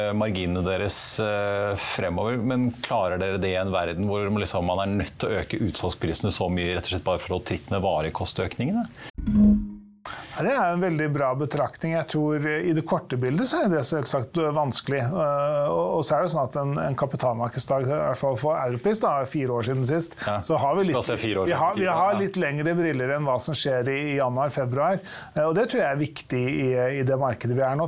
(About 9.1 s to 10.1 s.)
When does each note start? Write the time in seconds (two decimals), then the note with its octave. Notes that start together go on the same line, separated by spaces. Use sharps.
9.18 D4
9.27 A3
9.35 G#3
9.44 D#4